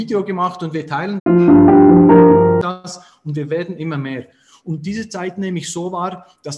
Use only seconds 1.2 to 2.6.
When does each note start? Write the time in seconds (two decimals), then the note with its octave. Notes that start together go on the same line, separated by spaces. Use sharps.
1.26 F3 F4
1.48 G2
1.68 G2 G4
1.88 F3
2.09 F3 A#4
2.29 G2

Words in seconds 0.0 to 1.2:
Video gemacht und wir teilen